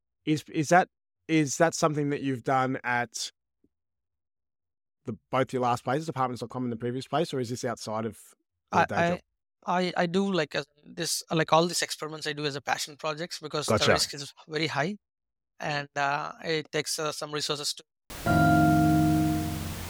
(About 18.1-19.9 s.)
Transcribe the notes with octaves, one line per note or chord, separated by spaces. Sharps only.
F2 A2 D#3 F5 F6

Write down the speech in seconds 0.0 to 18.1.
Is is that is that something that you've done at the both your last places, apartments.com and the previous place, or is this outside of I, day job? I, I I do like as this like all these experiments I do as a passion projects because Gotcha. the risk is very high and uh, it takes uh, some resources to